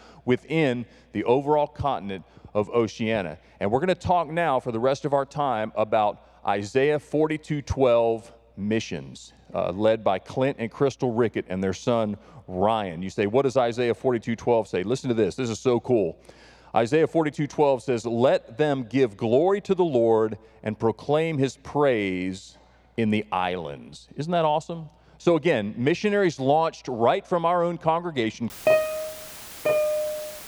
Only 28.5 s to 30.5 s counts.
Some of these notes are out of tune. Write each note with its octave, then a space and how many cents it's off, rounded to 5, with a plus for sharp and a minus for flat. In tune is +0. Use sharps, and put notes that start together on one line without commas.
D#5 +5
D#5 -40